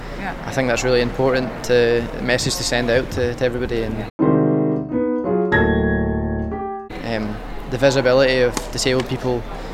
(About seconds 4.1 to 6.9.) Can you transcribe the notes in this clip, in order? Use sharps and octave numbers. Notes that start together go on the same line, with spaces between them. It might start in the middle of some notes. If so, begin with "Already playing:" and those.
C3 D#3 G3 G#3 F#4 C5
B3 D#4
F#3 F4 G#4
D1 F#3 A#3 A4 G#6 A#6
G4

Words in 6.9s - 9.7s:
um, the visibility of disabled people